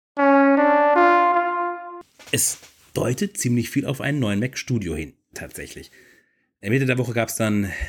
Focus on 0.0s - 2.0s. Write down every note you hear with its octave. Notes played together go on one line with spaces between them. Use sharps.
C#4
D4
F4
F4